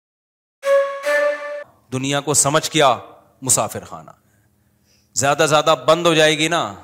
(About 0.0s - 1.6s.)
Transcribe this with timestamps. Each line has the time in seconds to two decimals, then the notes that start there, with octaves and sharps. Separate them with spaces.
0.64 C#5
1.05 D5